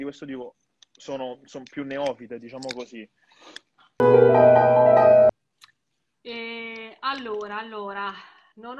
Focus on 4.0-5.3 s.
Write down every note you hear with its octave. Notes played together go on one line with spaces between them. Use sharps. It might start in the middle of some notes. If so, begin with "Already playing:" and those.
Already playing: B2 G#4 B4
G4 A#4
E5
D#5 G5
D#5 G5
G5
E5
D#5 G5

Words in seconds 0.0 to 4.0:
di questo tipo sono, sono più neofite, diciamo così.